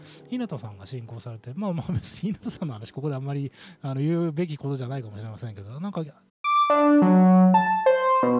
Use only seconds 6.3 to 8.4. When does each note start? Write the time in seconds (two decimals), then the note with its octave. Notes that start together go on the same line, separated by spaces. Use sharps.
6.44 D6
6.70 D4
7.02 F#3
7.54 A5
7.86 C5
8.23 B2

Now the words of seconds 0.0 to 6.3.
稲田さんが進行されて、まあまあ別に稲田さんの話ここであんまりあの言うべきことじゃないかもしれませんけど、なんか